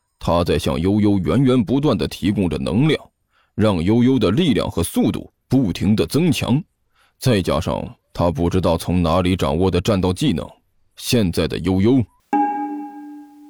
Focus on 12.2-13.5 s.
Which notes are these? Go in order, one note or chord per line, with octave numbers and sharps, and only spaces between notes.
D4